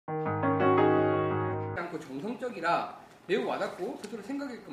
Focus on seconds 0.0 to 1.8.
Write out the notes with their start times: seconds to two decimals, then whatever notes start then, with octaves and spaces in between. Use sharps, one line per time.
0.08 D#3
0.26 G#2
0.42 D#3 C#4
0.60 G#2 C#4 F#4
0.78 D#3 D#4 G#4
0.96 G#2
1.13 D#3
1.31 G#2
1.48 D#3